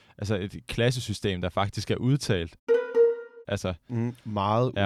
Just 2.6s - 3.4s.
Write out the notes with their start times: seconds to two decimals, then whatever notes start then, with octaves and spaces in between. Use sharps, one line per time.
2.68 A#4
2.74 B4
2.95 A#4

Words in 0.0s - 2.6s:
altså et klassesystem, der faktisk er udtalt.